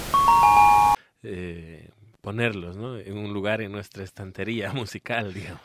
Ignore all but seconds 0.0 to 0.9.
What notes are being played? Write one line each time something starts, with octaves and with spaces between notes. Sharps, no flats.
C#6
A#5
G#5
G#5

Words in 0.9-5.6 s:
eh, ponerlos ¿no? en un lugar en nuestra estantería musical, digamos.